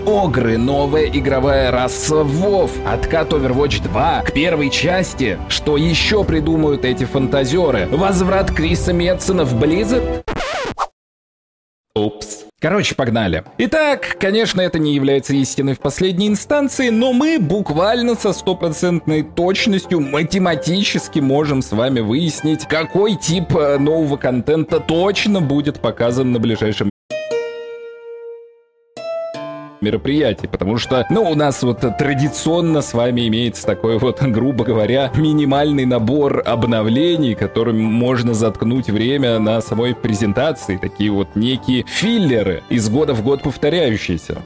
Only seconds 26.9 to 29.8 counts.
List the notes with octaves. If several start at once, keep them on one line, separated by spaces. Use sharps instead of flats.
D#5
A#4
E5
D3